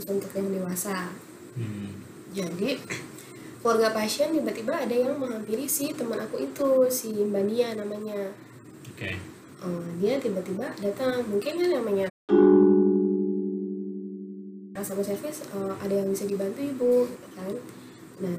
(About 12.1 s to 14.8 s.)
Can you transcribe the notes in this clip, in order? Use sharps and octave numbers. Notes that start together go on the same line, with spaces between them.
G3 G#3 D4 F4 F#4 G#4